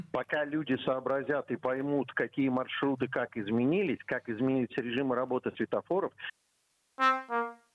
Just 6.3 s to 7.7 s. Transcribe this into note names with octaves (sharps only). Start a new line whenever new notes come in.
C4
A#3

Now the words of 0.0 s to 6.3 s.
Пока люди сообразят и поймут, какие маршруты как изменились, как изменились режимы работы светофоров,